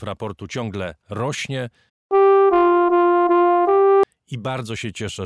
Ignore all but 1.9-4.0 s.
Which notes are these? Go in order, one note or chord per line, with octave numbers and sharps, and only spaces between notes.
G4
F4
F4
F4
G4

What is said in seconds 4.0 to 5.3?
i bardzo się cieszę,